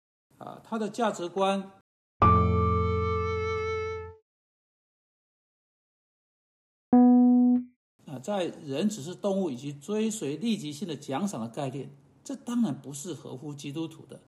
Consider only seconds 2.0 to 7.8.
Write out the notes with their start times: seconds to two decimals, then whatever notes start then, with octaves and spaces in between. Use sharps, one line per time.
2.22 F2 A2 A4 D6
6.93 B3